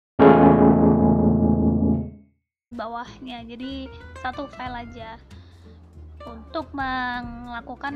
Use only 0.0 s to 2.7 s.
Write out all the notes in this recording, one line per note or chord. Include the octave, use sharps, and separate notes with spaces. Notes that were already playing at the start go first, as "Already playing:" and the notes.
E2 A#2 C#3 G#3 A3 C#4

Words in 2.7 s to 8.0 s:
bawahnya. Jadi satu file aja. Untuk melakukan